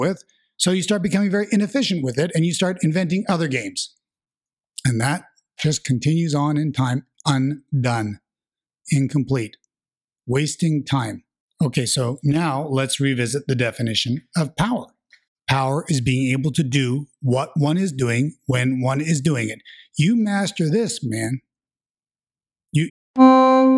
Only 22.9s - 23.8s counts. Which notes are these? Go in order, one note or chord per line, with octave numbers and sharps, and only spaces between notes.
C4